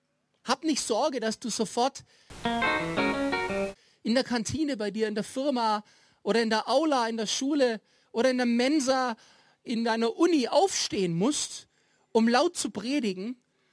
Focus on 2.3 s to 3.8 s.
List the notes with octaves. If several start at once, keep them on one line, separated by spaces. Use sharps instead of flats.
A#3
D#4 F#4 A4 C5
E3
G#3 C#4 F#4 A#4
C#4
F#4 A#4
G3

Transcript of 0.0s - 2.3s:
Hab nicht Sorge, dass du sofort